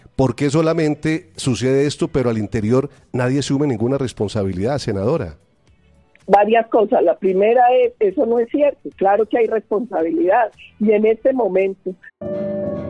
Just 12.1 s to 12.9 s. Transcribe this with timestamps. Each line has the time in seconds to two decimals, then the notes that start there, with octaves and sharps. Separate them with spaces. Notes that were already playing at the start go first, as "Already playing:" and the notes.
12.21 G#2 D#3 F#3 D5
12.63 F2 C3 E3 C#5